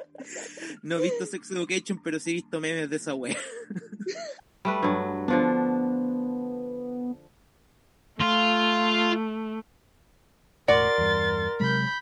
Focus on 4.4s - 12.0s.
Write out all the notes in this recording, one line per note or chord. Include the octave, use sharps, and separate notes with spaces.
G3 A3 B4
G2 F#3
D3 F3 B3 D4
A3 F4
E1 A2 F#4 A#4 D5 C6 A6
E2 G2
C3 F#3 G#3 B5 G6